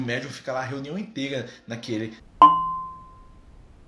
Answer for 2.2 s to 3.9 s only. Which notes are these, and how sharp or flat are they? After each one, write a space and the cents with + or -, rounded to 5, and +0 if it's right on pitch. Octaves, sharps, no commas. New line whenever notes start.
C6 -15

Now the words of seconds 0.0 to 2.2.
médium fica lá a reunião inteira naquele,